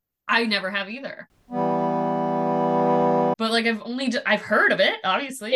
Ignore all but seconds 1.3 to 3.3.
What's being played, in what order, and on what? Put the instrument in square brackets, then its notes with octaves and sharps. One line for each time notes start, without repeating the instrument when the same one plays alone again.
[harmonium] E3 G3 B3